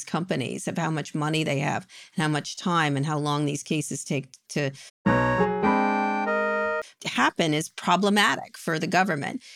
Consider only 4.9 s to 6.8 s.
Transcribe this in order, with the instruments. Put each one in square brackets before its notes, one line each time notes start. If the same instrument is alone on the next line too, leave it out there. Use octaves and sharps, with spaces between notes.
[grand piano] B1 B2 [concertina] C#5 A#5
[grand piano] F#3 G#4
[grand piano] G#3 C4 B5 [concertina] D4 G5
[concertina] A#4 D#5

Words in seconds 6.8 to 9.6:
to happen is problematic for the government.